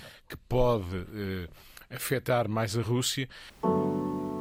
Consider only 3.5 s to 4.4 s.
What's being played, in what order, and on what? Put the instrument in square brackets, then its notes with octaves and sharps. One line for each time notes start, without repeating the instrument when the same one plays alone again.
[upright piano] G2 D3 F#3 B3 [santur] A3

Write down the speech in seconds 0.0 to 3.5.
que pode eh, afetar mais a Rússia,